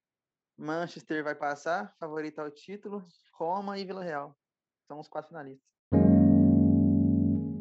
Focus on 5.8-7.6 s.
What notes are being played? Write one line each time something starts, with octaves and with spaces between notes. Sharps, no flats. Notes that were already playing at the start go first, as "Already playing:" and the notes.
F#2 D#3 F#3 G#3 A#3 C#4